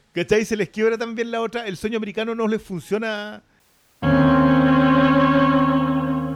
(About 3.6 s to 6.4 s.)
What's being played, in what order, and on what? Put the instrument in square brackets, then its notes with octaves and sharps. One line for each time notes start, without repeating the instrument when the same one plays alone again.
[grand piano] D#2 [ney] C4 [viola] C#4